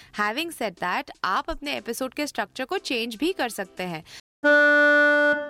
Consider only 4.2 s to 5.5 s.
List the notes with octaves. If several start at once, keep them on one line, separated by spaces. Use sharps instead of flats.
D4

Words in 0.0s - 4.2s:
having said that आप अपने एपिसोड के स्ट्रक्चर को चेंज भी कर सकते हैं।